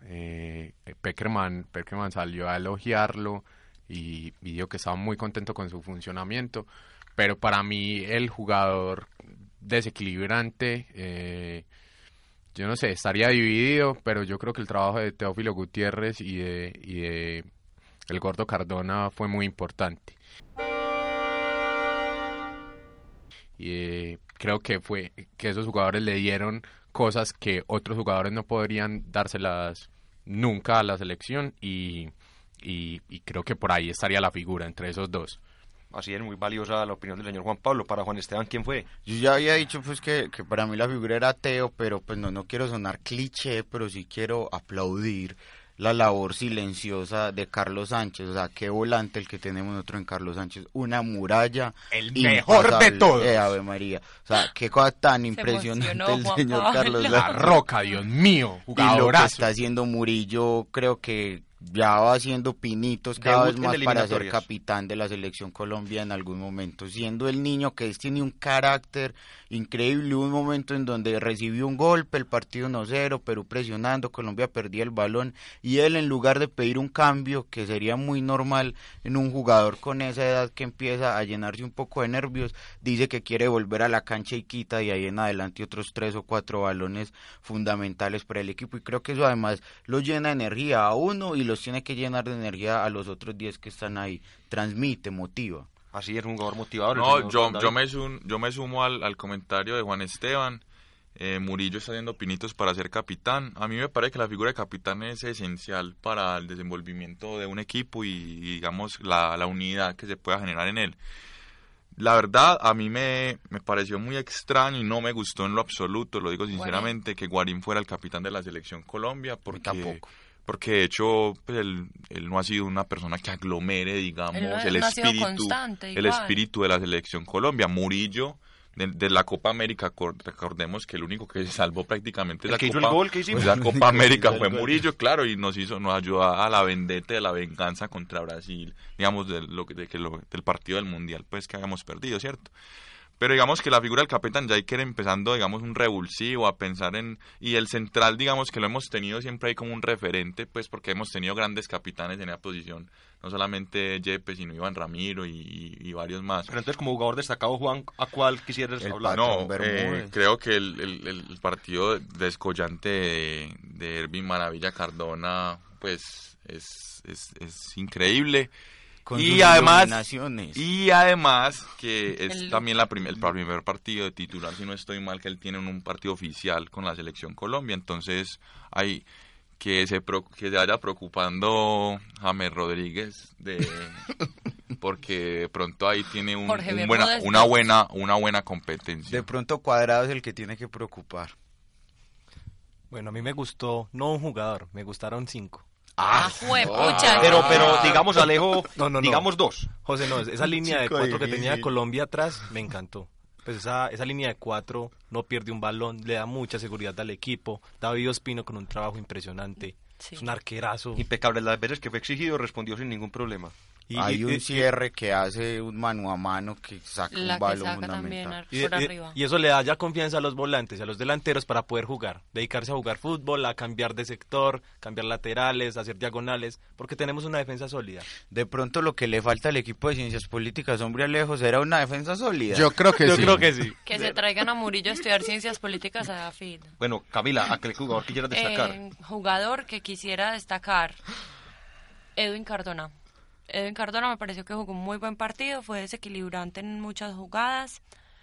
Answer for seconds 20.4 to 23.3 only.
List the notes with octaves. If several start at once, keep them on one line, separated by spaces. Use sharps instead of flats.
C4 D4 A#4 D5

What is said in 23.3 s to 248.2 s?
Y eh, creo que fue que esos jugadores le dieron cosas que otros jugadores no podrían dárselas nunca a la selección y, y, y creo que por ahí estaría la figura entre esos dos. Así es muy valiosa la opinión del señor Juan Pablo. Para Juan Esteban, ¿quién fue? Yo ya había dicho pues que, que para mí la figura era Teo, pero pues no, no quiero sonar cliché, pero sí quiero aplaudir la labor silenciosa de Carlos Sánchez, o sea, qué volante el que tenemos nosotros en Carlos Sánchez, una muralla el mejor de todos. Eh, Ave María, o sea, qué cosa tan impresionante el señor Carlos Sánchez. La roca, Dios mío, y lo que está haciendo Murillo, creo que ya va haciendo pinitos cada Debut vez más para ser capitán de la selección Colombia en algún momento, siendo el niño que tiene un carácter increíble, hubo un momento en donde recibió un golpe, el partido 1-0, Perú presionando, Colombia perdía el balón y él en lugar de pedir un cambio que sería muy normal en un jugador con esa edad que empieza a llenarse un poco de nervios, dice que quiere volver a la cancha y quita y ahí en adelante otros tres o cuatro balones fundamentales para el equipo y creo que eso además lo llena de energía a uno y los tiene que llenar de energía a los otros 10 que están ahí, transmite, motiva. Así es, un jugador motivador. No, yo, yo, me, sum- yo me sumo al, al comentario de Juan Esteban. Eh, Murillo está haciendo pinitos para ser capitán. A mí me parece que la figura de capitán es esencial para el desenvolvimiento de un equipo y, y, digamos, la, la unidad que se pueda generar en él. La verdad, a mí me, me pareció muy extraño y no me gustó en lo absoluto, lo digo sinceramente, que Guarín fuera el capitán de la selección Colombia, porque, tampoco. Porque de hecho pues, él, él no ha sido una persona que aglomere, digamos, Él no- el no espíritu, constante, el espíritu de la selección Colombia. Murillo, de, de la Copa América, cor- recordemos que el único que se salvó prácticamente El la que hizo Copa, el gol que hicimos. pues, la Copa América hizo fue. Murillo, claro, y nos hizo, nos ayudó a la vendetta de la venganza contra Brasil, digamos, de lo, que- de que lo- del partido del Mundial, pues que habíamos perdido, ¿cierto? Pero digamos que la figura del capitán ya hay que ir empezando, digamos, un revulsivo a pensar en... Y el central, digamos, que lo hemos tenido siempre ahí como un referente, pues porque hemos tenido grandes capitanes en esa posición. No solamente Yepes, sino Iván Ramiro y, y- y varios más. Pero entonces, como jugador destacado, Juan, ¿a cuál quisieras El hablar? No, eh, creo que el, el- el partido descollante de, de Ervin Maravilla Cardona, pues es, es, es increíble. Con y sus además, iluminaciones. y además que es El- también la prim- el primer partido de titular, si no estoy mal, que él tiene en un partido oficial con la selección Colombia. Entonces, hay que se, pro- que se vaya preocupando James Rodríguez de porque de pronto ahí tiene un, un buena, una buena una buena competencia. De pronto Cuadrado es el que tiene que preocupar. Bueno, a mí me gustó, no un jugador, me gustaron cinco. Ah, juepucha. Pero, pero, digamos, Alejo, No, no, no. digamos dos. José, no, esa línea de cuatro que tenía Colombia atrás me encantó. Pues esa, esa línea de cuatro no pierde un balón, le da mucha seguridad al equipo. David Ospino con un trabajo impresionante. Sí. Es un arquerazo. Impecable. Las veces que fue exigido, respondió sin ningún problema. Y- Hay y- un y- cierre que hace un mano a mano que saca La un que balón también fundamental. Y, por y- arriba. y eso le da ya confianza a los volantes y a los delanteros para poder jugar, dedicarse a jugar fútbol, a cambiar de sector, cambiar laterales, hacer diagonales, porque tenemos una defensa sólida. De pronto lo que le falta al equipo de ciencias políticas, hombre lejos, era una defensa sólida. Yo creo que Yo sí. creo que sí. Que se traigan a Murillo a estudiar ciencias políticas a FID. Bueno, Camila, ¿a qué jugador quisieras destacar? Eh, jugador que quisiera destacar, Edwin Cardona. Edwin Cardona me pareció que jugó un muy buen partido, fue desequilibrante en muchas jugadas